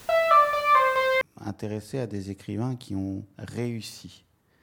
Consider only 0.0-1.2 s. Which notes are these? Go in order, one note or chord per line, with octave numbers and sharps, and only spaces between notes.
E5
D5
D5
C5
C5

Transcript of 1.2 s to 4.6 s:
intéressé à des écrivains qui ont réussi,